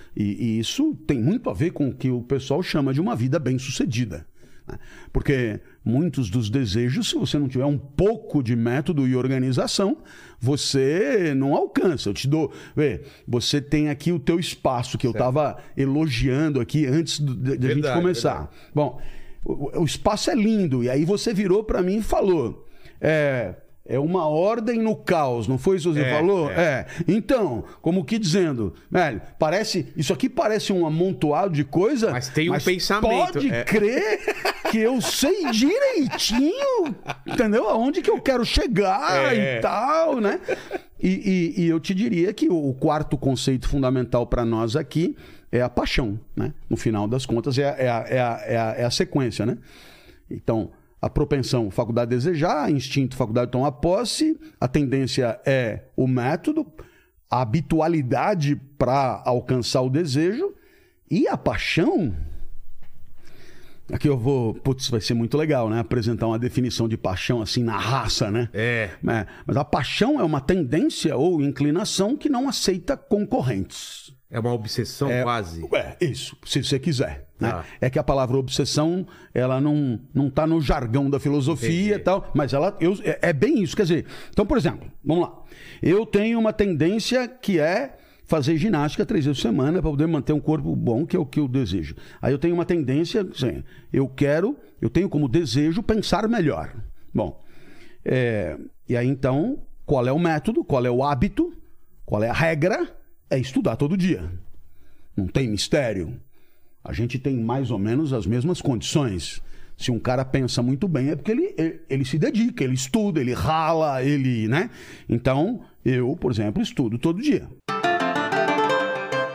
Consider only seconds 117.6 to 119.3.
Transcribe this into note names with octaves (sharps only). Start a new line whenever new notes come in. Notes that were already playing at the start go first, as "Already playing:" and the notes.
G3 A4
A2 F4
F3 A3 C4
A2 D4
F3 A3 G4
G2 D4
A4
G3
C5
G2
G3
C3 C5